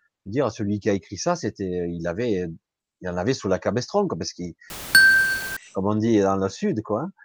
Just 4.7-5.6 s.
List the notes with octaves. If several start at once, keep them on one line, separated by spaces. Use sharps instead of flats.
G6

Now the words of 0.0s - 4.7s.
dire celui qui a écrit ça, c'était, il avait il en avait sous la cabestron, parce qu'il,